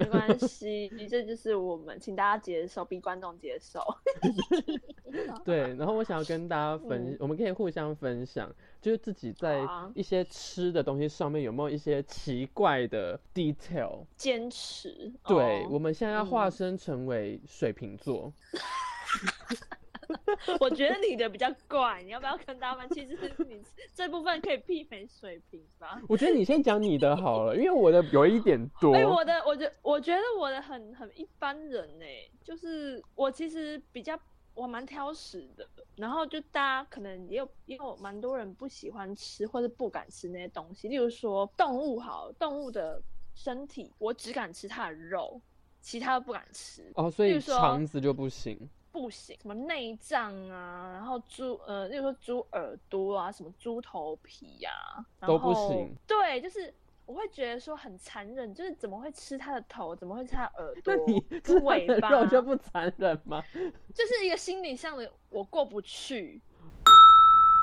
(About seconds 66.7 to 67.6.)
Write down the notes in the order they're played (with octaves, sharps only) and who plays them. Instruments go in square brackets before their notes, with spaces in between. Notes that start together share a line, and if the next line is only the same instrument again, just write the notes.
[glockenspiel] E6